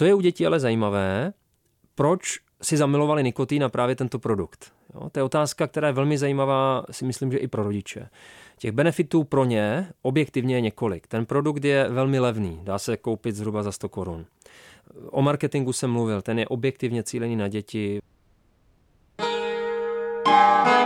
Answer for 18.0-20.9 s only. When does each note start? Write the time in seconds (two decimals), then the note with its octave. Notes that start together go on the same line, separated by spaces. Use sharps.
19.19 G#3 A#4
20.25 G2 A#2 G#5 C6
20.65 G#3 A3 B3 F#5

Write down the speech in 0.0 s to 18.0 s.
je u dětí ale zajímavé, proč si zamilovali nikotin a právě tento produkt? Jo, to je otázka, která je velmi zajímavá, si myslím, že i pro rodiče. Těch benefitů pro ně objektivně je několik. Ten produkt je velmi levný, dá se koupit zhruba za 100 korun. O marketingu jsem mluvil, ten je objektivně cílený na děti,